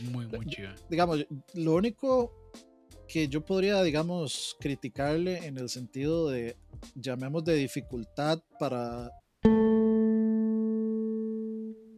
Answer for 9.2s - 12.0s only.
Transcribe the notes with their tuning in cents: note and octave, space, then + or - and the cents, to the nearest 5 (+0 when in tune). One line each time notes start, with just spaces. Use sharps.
A3 +5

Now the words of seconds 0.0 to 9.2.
Muy, muy chido. digamos, lo único que yo podría, digamos, criticarle en el sentido de, llamemos de dificultad para,